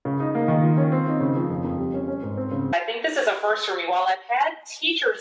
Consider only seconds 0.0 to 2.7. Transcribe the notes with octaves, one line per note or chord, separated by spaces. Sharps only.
C#3
D#4
A#3
D#3
F4
C#4
C4
D#4
C#3
F3
F2
F2
G3
C#4
C#4
G#2
C4
C#3